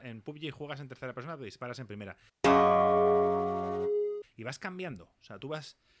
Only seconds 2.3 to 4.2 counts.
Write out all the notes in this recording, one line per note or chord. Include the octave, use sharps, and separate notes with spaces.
F#2 F#3 G#4 D#5 F5 C#6 D6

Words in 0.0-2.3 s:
En PUBG juegas en tercera persona, te disparas en primera.